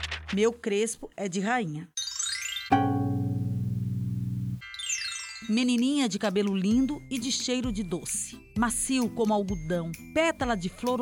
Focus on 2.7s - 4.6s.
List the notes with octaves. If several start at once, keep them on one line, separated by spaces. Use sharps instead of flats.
B1 G#2 C#4 F#5 G5